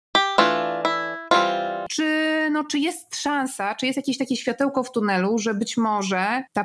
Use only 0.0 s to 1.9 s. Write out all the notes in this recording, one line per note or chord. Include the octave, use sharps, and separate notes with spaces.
G4
E3 A3 D4 F4
E4
E3 G3 C4 F4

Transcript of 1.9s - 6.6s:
Czy no, czy jest szansa, czy jest jakieś takie światełko w tunelu, że być może ta